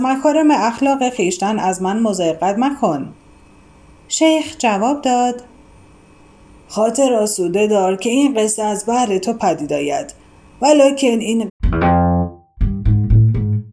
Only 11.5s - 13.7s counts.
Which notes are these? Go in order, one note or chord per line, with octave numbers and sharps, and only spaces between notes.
F2
E2
F2
G2
G#2
A2
G#2